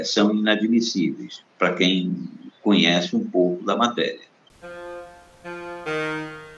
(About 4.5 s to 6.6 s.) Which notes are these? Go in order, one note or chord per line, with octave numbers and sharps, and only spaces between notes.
F3
F3
D#3